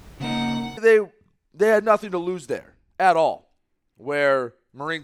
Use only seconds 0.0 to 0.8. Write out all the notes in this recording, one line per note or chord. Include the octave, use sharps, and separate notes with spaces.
C#3 F#3 A#3 D#4 A#4 F#5